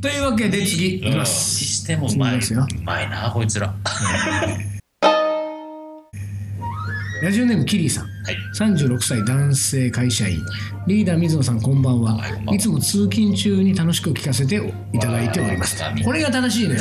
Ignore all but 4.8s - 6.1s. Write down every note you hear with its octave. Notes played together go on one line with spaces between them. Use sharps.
D#4 D#5 A5